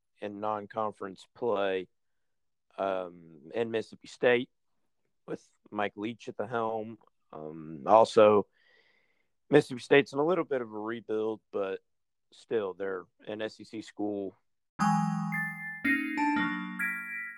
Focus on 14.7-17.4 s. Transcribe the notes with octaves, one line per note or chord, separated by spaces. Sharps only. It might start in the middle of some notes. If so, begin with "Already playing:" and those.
E3 F#3 G#3 G5 G#5 D#6
A6 C7
A#3 C#4 D#4 A#6 C7
D4 A5
F#3 A#3
F6 G#6 A#6 B6 D7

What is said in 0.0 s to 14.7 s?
in non-conference play um, in Mississippi State with Mike Leach at the helm. Um, also, Mississippi State's in a little bit of a rebuild, but still, they're an SEC school,